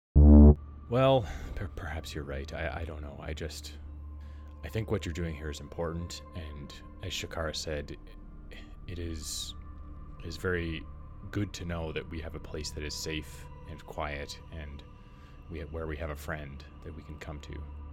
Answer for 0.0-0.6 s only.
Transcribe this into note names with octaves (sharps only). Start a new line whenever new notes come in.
D2